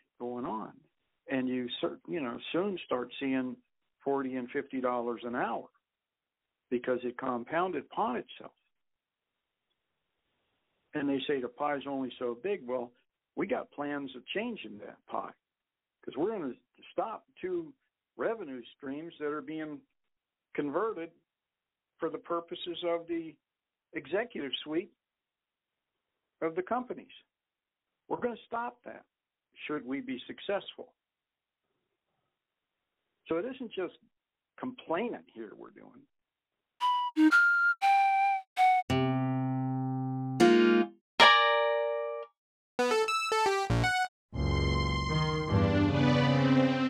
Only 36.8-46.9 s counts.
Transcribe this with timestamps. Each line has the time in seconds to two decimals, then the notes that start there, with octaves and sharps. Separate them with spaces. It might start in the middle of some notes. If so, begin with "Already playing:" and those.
36.81 B5
37.16 D#4
37.31 F6
37.82 G5
38.57 F#5
38.90 C3
40.40 G#3 A#3 D#4 F4
41.20 A#4 D5 G#5 A#5
42.79 B3
42.91 A4
43.08 E6
43.32 A4
43.46 G4
43.70 A#1
43.84 F#5
44.33 F#1 C#2 C6
45.10 D#3
45.48 E2 G2 D4
45.87 C#3 B3 B4 D5
46.23 C4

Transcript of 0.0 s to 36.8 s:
going on, and you cert, you know soon start seeing forty and fifty dollars an hour because it compounded upon itself. And they say the pie's only so big. Well, we got plans of changing that pie because we're going to stop two revenue streams that are being converted for the purposes of the executive suite of the companies. We're going to stop that should we be successful. So it isn't just complaining here we're doing.